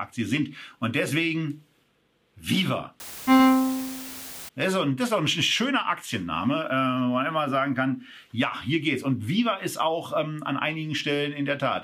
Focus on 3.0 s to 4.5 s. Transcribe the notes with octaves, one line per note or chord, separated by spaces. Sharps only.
C4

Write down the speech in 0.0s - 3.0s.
Aktie sind. Und deswegen Viva.